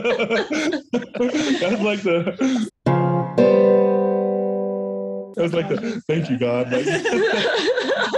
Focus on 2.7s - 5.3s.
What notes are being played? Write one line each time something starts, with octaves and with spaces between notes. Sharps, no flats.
C#3 F3
G3 B3 C5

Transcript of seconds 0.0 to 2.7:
that's like the.